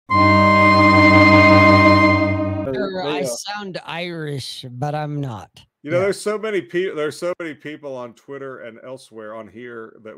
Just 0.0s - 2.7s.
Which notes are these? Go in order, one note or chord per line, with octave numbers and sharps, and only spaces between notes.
G2 D#4 C6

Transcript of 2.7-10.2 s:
Mister, they, I uh, sound Irish, but I'm not. you know, Yeah. there's so many people. There's so many people on Twitter and elsewhere on here that